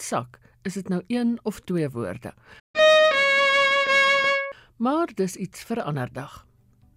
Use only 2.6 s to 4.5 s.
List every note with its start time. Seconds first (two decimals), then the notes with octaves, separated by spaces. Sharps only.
2.77 D#5
3.14 C#5
3.89 C#5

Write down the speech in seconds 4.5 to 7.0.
Maar dis iets vir 'n ander dag.